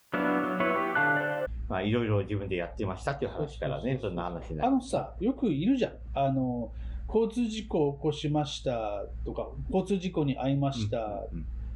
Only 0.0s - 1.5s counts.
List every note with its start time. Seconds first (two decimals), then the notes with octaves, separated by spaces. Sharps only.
0.14 F#3 B3 D4 E4 F5
0.44 F#3
0.60 B3 E4 B4 C#5
0.76 G4
0.95 D3 F5 A5 F#6
1.16 C5 D5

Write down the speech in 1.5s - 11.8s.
まあ、いろいろ自分でやってましたっていう話からね、そんな話になる。あのさ、よくいるじゃん。あの、交通事故を起こしましたとか、交通事故に遭いました、うんうん